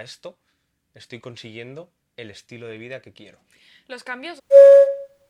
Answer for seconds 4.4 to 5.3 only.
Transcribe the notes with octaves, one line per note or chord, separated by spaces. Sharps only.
C#5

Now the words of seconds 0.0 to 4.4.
esto estoy consiguiendo el estilo de vida que quiero. Los cambios